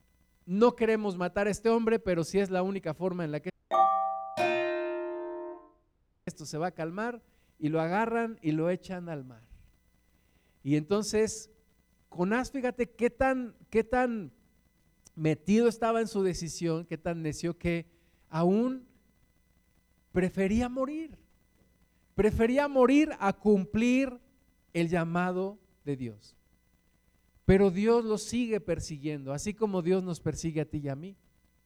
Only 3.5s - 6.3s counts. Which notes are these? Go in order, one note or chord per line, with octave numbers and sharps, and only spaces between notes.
E5 G5 D6
D#4 F4 A4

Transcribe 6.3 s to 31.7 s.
esto se va a calmar, y lo agarran y lo echan al mar. Y entonces, Jonás, fíjate qué tan, qué tan metido estaba en su decisión, qué tan necio que aún prefería morir. Prefería morir a cumplir el llamado de Dios. Pero Dios lo sigue persiguiendo, así como Dios nos persigue a ti y a mí.